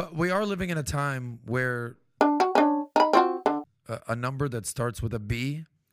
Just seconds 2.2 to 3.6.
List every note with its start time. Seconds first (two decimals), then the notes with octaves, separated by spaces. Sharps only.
2.21 D4
2.40 F#4
2.55 C#4 D4
2.96 D#4 B5
3.13 C4 F4 F#4
3.46 D3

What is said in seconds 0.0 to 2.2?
But we are living in a time where